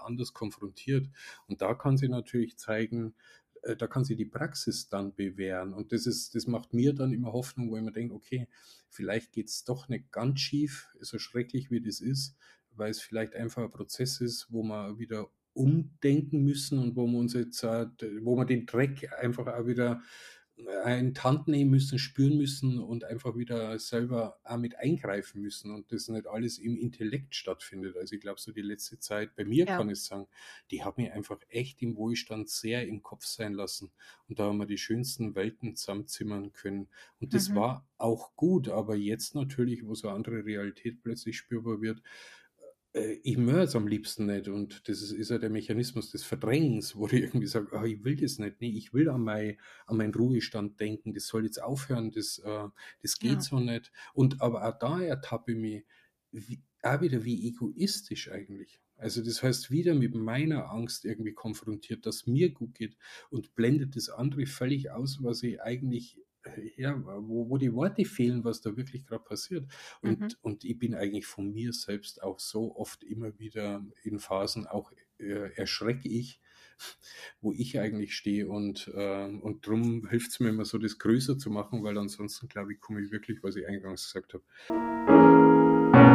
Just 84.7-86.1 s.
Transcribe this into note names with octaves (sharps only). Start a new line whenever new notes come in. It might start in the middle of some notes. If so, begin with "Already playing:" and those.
Already playing: A#3 E4 A#4
E3 A#3 C#4 G#4
B2 A#3 C#4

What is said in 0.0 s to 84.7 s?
anders konfrontiert. Und da kann sie natürlich zeigen, da kann sie die Praxis dann bewähren. Und das ist, das macht mir dann immer Hoffnung, wo ich mir denke, okay, vielleicht geht's doch nicht ganz schief, so schrecklich wie das ist, weil es vielleicht einfach ein Prozess ist, wo man wieder umdenken müssen und wo wir uns jetzt, wo man den Dreck einfach auch wieder in Hand nehmen müssen, spüren müssen und einfach wieder selber auch mit eingreifen müssen und das nicht alles im Intellekt stattfindet. Also ich glaube, so die letzte Zeit, bei mir ja. kann ich sagen, die hat mich einfach echt im Wohlstand sehr im Kopf sein lassen. Und da haben wir die schönsten Welten zusammenzimmern können. Und das mhm. war auch gut, aber jetzt natürlich, wo so eine andere Realität plötzlich spürbar wird, ich möchte es am liebsten nicht. Und das ist, ist ja der Mechanismus des Verdrängens, wo ich irgendwie sage, oh, ich will das nicht. Nee, ich will an, mein, an meinen Ruhestand denken. Das soll jetzt aufhören. Das, äh, das geht ja. so nicht. Und aber auch da ertappe ich mich wie, auch wieder wie egoistisch eigentlich. Also das heißt, wieder mit meiner Angst irgendwie konfrontiert, dass mir gut geht und blendet das andere völlig aus, was ich eigentlich ja, wo, wo die Worte fehlen, was da wirklich gerade passiert. Und, mhm. und ich bin eigentlich von mir selbst auch so oft immer wieder in Phasen auch äh, erschrecke ich, wo ich eigentlich stehe. Und, äh, und drum hilft es mir immer so, das größer zu machen, weil ansonsten, glaube ich, komme ich wirklich, was ich eingangs gesagt habe,